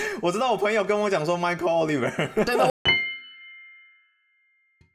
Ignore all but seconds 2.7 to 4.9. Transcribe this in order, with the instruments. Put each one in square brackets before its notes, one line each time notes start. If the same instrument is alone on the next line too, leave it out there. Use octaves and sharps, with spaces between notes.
[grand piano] C7 F#7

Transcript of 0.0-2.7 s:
我知道我朋友跟我讲说 Michael Oliver，对吗？